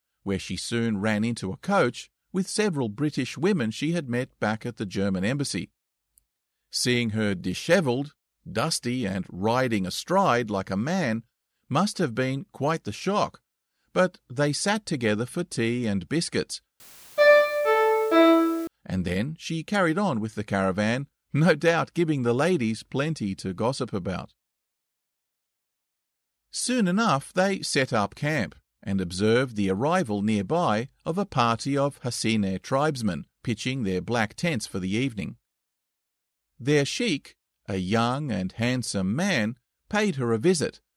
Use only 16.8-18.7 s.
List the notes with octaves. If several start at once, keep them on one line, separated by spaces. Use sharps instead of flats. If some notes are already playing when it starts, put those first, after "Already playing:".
D5
A4
E4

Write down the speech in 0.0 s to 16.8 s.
where she soon ran into a coach with several British women she had met back at the German embassy. Seeing her dishevelled, dusty, and riding astride like a man must have been quite the shock, but they sat together for tea and biscuits,